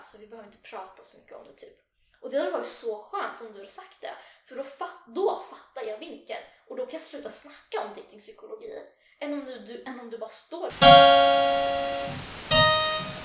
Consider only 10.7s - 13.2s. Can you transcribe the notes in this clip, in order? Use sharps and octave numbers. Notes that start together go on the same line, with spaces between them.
C#4 F5 G5
D#5 A#5